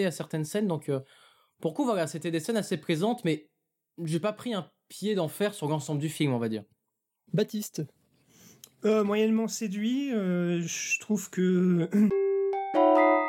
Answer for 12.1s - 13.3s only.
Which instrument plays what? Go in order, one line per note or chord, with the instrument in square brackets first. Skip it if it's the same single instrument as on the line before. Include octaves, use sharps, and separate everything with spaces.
[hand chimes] G4
G5
D#4 F4 C#5 E5 F#5 B5
A#5 D#6 B6 C7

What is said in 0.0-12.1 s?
à certaines scènes donc euh, pour coup voilà, c'était des scènes assez présentes mais j'ai pas pris un pied d'enfer sur l'ensemble du film, on va dire. Baptiste. Euh, moyennement séduit, euh, je trouve que